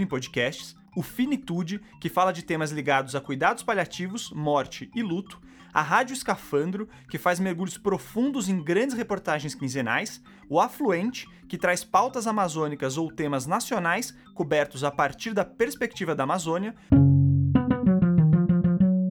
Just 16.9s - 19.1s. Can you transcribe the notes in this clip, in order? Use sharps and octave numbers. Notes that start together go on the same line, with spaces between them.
F#2 C#3 C#4
B3
B3
F#3
F3
D#3
F3
F3
F3
F#3